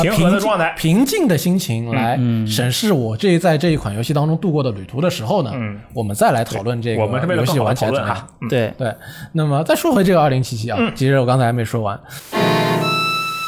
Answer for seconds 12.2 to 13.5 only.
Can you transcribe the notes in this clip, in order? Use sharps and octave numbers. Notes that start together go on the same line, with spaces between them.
B2 D#3 F3 G#3 A3 F4
E6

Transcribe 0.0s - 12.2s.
嗯平和的静状态平静的心情来嗯审视我这在这一款游戏当中度过的旅途的时候呢，嗯我们再来讨论这个游戏玩起来怎么样。。嗯对，对，那么再说回这个二零七七嗯啊，其实我刚才还没说完，